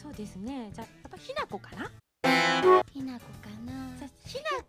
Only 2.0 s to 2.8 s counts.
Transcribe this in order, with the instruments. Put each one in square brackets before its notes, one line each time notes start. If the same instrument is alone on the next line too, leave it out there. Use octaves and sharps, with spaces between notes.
[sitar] E3 F3 C4
[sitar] G#2 [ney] F#4